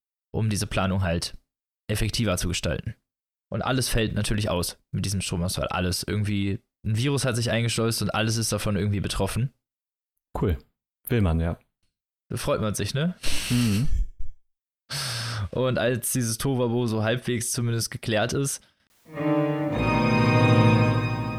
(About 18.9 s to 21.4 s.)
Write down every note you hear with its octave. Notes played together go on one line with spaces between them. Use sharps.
D3 D#3
A1 B2 D#3 C4 D#4 D#6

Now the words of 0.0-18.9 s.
um diese Planung halt effektiver zu gestalten. Und alles fällt natürlich aus mit diesem Stromausfall. Alles irgendwie, ein Virus hat sich eingeschleust und alles ist davon irgendwie betroffen. Cool. Will man, ja. Da freut man sich, ne? Mhm. Und als dieses Tovabo so halbwegs zumindest geklärt ist,